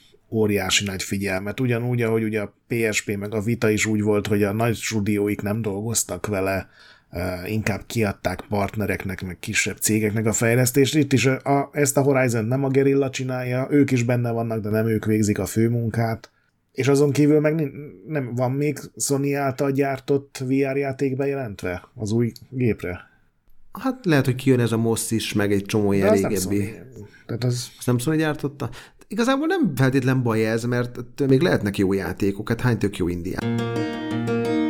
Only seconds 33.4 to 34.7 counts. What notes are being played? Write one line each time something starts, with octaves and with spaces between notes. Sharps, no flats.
A#2
A#3
D#4
A#2
A#2
A#3
D#4